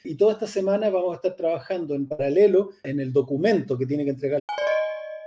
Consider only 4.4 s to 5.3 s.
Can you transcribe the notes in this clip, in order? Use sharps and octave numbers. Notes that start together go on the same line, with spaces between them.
G#5
D5
D#5